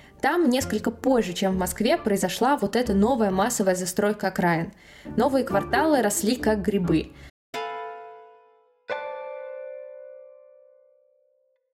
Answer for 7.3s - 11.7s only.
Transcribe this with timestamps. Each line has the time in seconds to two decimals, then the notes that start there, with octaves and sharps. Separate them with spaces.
7.54 A4 B4 F5 G#5
8.90 B4 C5 D5 G#5 A5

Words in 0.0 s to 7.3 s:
Там несколько позже, чем в Москве, произошла вот эта новая массовая застройка окраин. Новые кварталы росли как грибы,